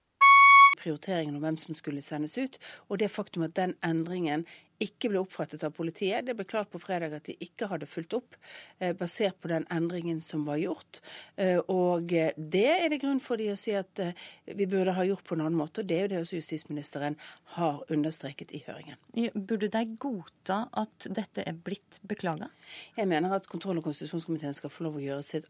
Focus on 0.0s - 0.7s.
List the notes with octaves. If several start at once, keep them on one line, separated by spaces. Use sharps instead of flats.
C#6